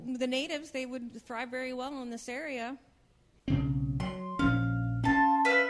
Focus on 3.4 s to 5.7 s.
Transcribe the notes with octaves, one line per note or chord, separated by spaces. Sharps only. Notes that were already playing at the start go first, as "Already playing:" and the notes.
B1 C#3 C4
F#3 C6
A#1 F3 C#4 F5
C#4 F4 A5
B4 E5 F5